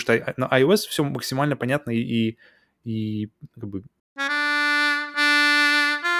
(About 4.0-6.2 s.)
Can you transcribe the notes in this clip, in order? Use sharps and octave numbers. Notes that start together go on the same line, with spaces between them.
C#4
D4
D4
F4